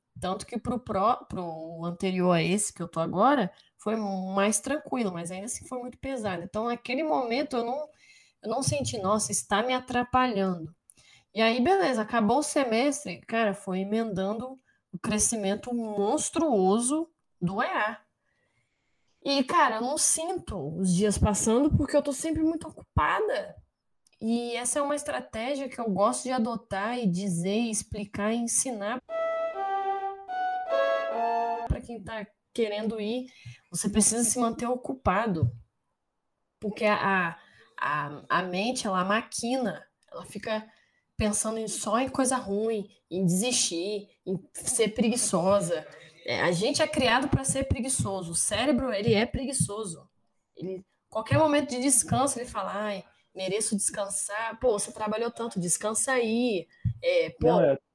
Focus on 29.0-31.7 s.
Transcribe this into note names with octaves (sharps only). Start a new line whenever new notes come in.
E5
G4
F#5
C#5 E5
A#3 A5